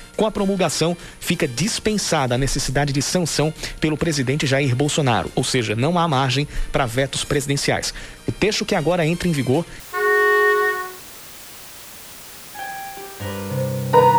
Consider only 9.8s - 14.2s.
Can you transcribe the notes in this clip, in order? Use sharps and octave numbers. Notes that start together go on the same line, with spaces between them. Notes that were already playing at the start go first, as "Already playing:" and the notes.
F#4 G#4
G5 G#5
G4
G2 A#4 B4
C3
D#3 B3 B4 A#5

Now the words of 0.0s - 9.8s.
Com a promulgação, fica dispensada a necessidade de sanção pelo presidente Jair Bolsonaro, ou seja, não há margem para vetos presidenciais. O texto que agora entra em vigor